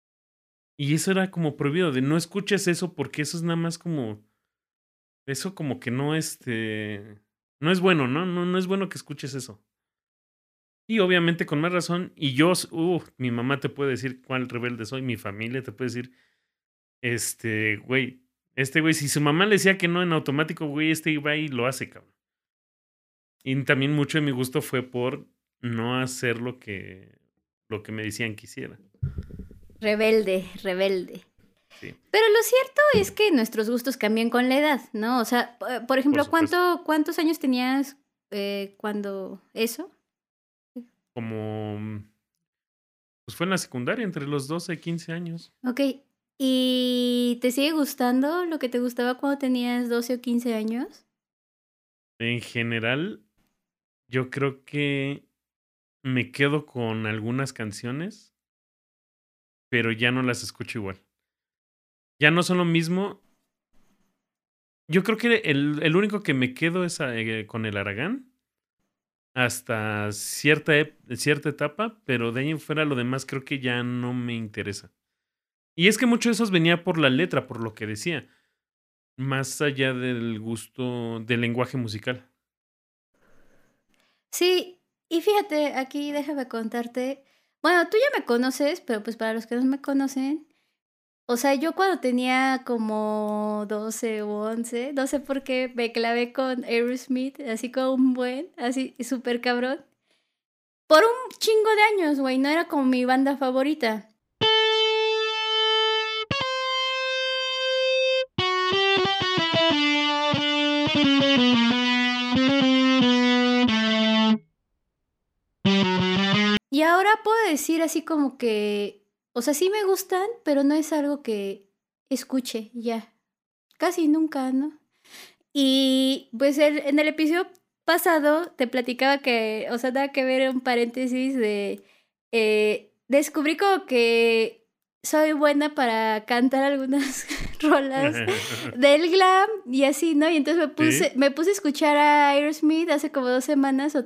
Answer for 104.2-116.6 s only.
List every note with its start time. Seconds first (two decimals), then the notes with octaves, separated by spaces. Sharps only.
104.43 A4
106.32 C#5
106.41 C5
108.39 F#4
108.73 G4
108.98 F#4
109.05 G4
109.22 F#4
109.39 E4
109.55 E4
109.72 D4
110.34 C#4
110.38 D4
110.87 D#4
110.95 D4
111.04 C#4
111.20 C#4
111.37 B3
111.54 A#3
111.71 B3
112.36 C4
112.49 C#4
112.62 C4
113.02 B3
113.68 A3
115.66 G3
115.83 F#3
116.00 F#3
116.16 G3
116.33 G#3